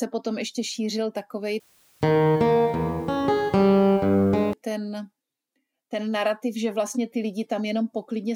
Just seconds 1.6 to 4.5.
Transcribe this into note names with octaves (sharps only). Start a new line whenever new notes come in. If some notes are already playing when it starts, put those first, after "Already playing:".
D#3
A#3
E2
C#4
G#4
G3
G2
G#3